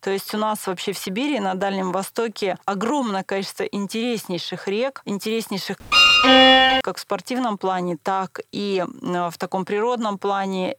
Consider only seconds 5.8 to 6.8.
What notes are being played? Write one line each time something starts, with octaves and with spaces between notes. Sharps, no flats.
D#6 F6
C4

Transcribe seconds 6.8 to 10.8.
как в спортивном плане, так и в таком природном плане.